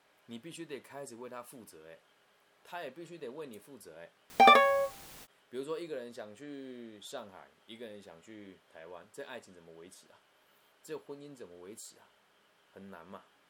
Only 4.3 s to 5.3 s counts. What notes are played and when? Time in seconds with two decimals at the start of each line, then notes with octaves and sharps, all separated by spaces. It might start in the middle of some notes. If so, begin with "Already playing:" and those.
4.40 G5
4.47 D5
4.55 C#5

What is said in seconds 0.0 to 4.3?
你必须得开始为他负责，哎，他也必须得为你负责，哎。